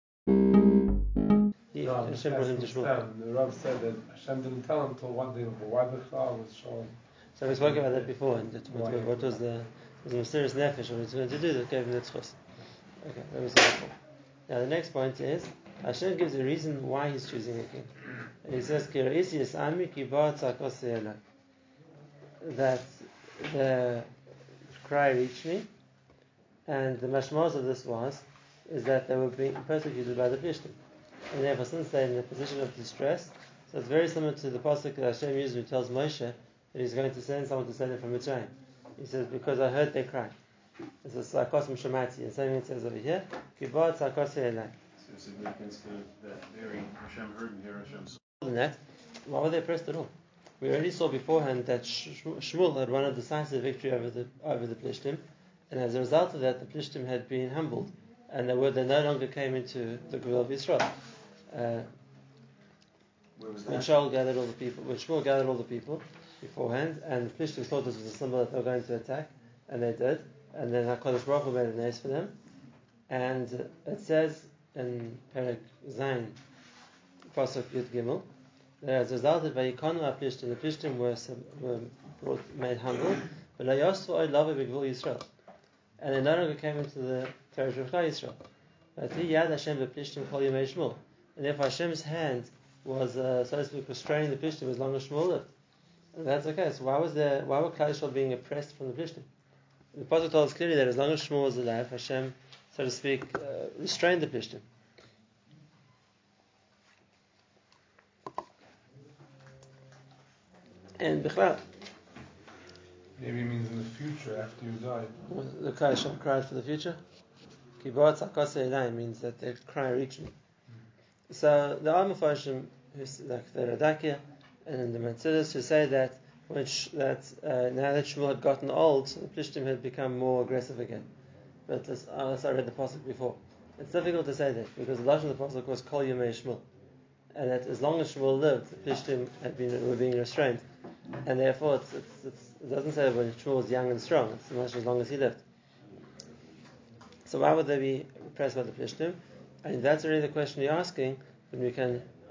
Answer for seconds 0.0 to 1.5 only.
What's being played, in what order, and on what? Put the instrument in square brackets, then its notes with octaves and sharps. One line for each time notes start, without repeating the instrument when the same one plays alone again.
[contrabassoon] C2
[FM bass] G#3
G1
[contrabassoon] G#1
[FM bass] G#3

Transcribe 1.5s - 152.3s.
He, no, Hashem brought him to Shmuel. The Rav said that Hashem didn't tell him until one day before. Why the was Shaul? So we spoke about that before, and that, what, what was the was a mysterious nefesh what he's going to do that gave him the tzchus. Okay, that was helpful. Now the next point is Hashem gives a reason why he's choosing a king. And he says, that the cry reached me, and the mashmaz of this was is that they were being persecuted by the Plishtim. And therefore, since they're in a position of distress, so it's very similar to the pasuk that Hashem uses when he tells Moshe that he's going to send someone to send him from Mitzrayim. He says, because I heard their cry. This is Sarkosim Shemati. And same it says over here, Kibbot Sarkosim Elai. So significance to that very Hashem heard and here Hashem saw. Than that, why were they oppressed at all? We already saw beforehand that Shmuel had won a decisive victory over the over the Plishtim, and as a result of that, the Plishtim had been humbled, and they were they no longer came into the Gvul of Israel. Uh, when Shaul gathered all the people, when Shmuel gathered all the people, beforehand, and the Plishtim thought this was a symbol that they were going to attack, and they did. And then HaKadosh Baruch Hu made a nest for them. And it says in Perek Zain, Pasuk Yud Gimel, that as a result of Vayikonu HaPlishtim, the Plishtim were, were brought, made humble, but Layosu Oy Lava B'Gvul Yisrael. And they no longer came into the territory of Klal Yisrael. But he Yad Hashem B'Plishtim Kol Yemei Shmuel. And therefore Hashem's hand was, uh, so to speak, restraining the Plishtim as long as Shmuel lived. That's okay. So why was there? Why were Klal being oppressed from the Plishtim? The Pasuk told us clearly that as long as Shmuel was alive, Hashem, so to speak, uh, restrained the Plishtim. And Bichlal. Maybe it means in the future after you die. The Klal cried for the future. Kibbutz Akase means that their cry reached me. So the Amafashim, who's like the Radakia, and in the Metzilis who say that which that uh, now that Shmuel had gotten old, the Plishtim had become more aggressive again. But as, as I read the pasuk before, it's difficult to say that because the lashon of the pasuk was Kol Yemei Shmuel, and that as long as Shmuel lived, the Plishtim had been, were being restrained, and therefore it's, it's, it's, it doesn't say when Shmuel was young and strong, it's much as long as he lived. So why would they be oppressed by the Plishtim? And that's really the question you're asking, then we can